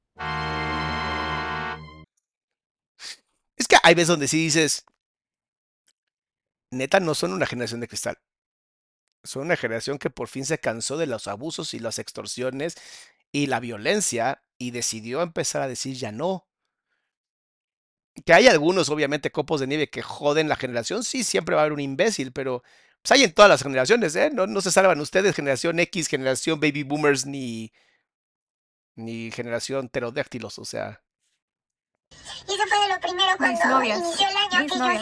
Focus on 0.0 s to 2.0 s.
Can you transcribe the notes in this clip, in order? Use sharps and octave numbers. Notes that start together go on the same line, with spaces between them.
D#2 A3 A#3 F#4 C6